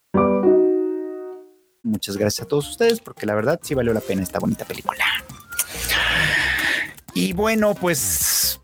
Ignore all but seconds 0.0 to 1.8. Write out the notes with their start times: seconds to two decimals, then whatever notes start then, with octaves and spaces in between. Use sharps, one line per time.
0.14 G3 B3 D6
0.43 D#4 F#4